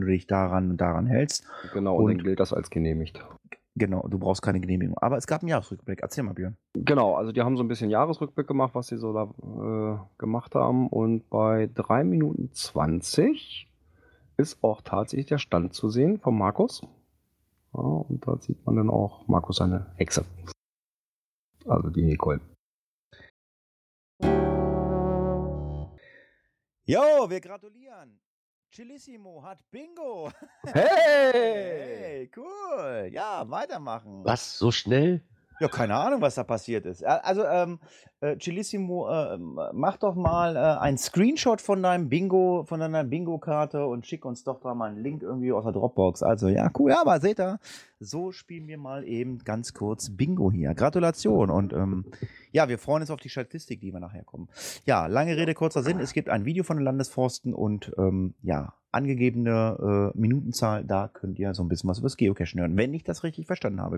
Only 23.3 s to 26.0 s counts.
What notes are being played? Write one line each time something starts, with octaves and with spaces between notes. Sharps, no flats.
D2 F#3 E4 G4